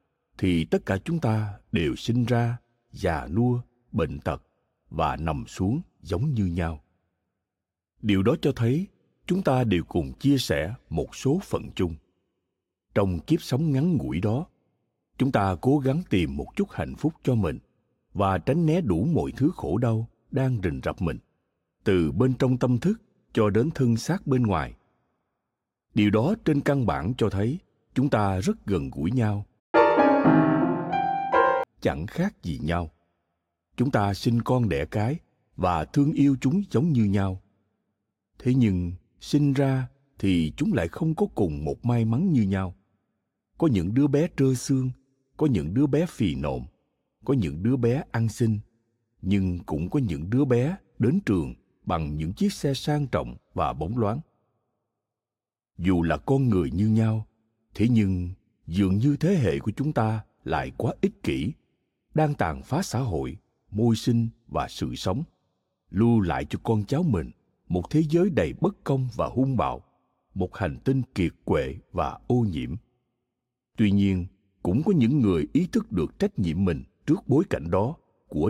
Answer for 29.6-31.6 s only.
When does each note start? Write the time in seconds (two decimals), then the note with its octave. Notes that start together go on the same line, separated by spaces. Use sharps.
29.74 G#4 A#4 D5 G#5 A5 C#6
29.96 C4 C#4 D#4 D5 G#5
30.24 A1 C3 D#3
30.62 F3
30.90 F#5 G5
31.32 A#4 C5 C#5 G5 B5